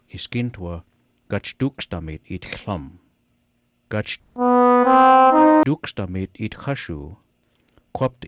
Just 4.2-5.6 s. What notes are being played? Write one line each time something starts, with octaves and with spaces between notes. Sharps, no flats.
B3
C4
D#4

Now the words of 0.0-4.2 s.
is kintwa gach dukstamit it chlam. Gach